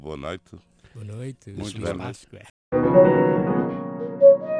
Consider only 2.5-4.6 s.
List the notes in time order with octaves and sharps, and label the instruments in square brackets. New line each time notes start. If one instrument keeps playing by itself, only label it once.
[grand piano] B2 D#3 [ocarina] B4
[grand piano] C#3 F3 [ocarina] B4
[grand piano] D#3 F#3 [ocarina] C#5
[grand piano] F#3 A#3 [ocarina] B4
[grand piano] A#3 C#4
F#3 A#3
G#3 B3
A#3 C#4
[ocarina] A#4
C#5
D#5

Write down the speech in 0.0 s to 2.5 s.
Boa noite. Boa noite. Muito bem. Páscoa.